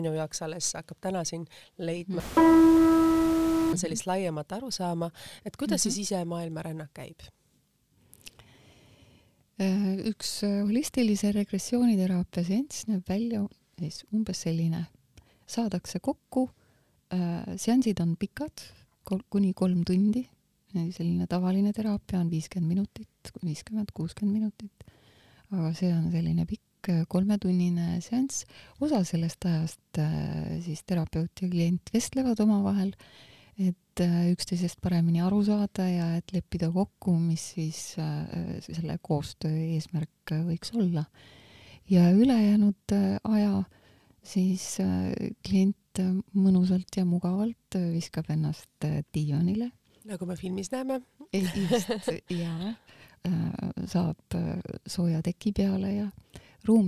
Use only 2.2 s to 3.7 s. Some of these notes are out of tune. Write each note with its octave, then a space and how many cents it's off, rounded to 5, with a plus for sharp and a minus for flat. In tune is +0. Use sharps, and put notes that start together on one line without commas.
E4 -20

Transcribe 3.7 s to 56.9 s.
mhm. sellist laiemat arusaama, et kuidas mm -hmm. siis sisemaailma rännak käib? Äh, üks holistilise regressiooniteraapia seanss näeb välja siis umbes selline, saadakse kokku, äh, seansid on pikad kol-, kuni kolm tundi, selline tavaline teraapia on viiskümmend minutit, viiskümmend, kuuskümmend minutit, aga see on selline pikk äh, kolmetunnine seanss, osa sellest ajast äh, siis terapeut ja klient vestlevad omavahel, et äh, üksteisest paremini aru saada ja et leppida kokku, mis siis selle koostöö eesmärk võiks olla. ja ülejäänud aja siis klient mõnusalt ja mugavalt viskab ennast äh, diivanile. nagu me filmis näeme. just, jaa. Äh, saab äh, sooja teki peale ja ruum